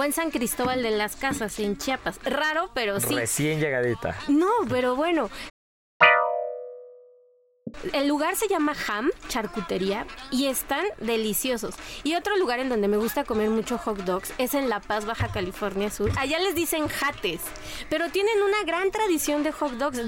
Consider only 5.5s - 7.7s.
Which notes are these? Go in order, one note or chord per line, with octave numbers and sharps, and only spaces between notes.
B4 D5 D#5 F5 A#5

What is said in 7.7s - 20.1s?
el lugar se llama Ham, charcutería, y están deliciosos. Y otro lugar en donde me gusta comer mucho hot dogs es en La Paz, Baja California Sur. Allá les dicen jates, pero tienen una gran tradición de hot dogs.